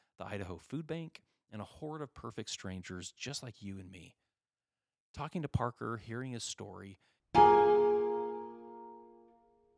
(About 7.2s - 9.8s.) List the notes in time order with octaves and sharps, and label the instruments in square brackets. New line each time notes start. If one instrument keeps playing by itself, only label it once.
[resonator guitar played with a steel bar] A#3 G#5 [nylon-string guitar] F4 G#4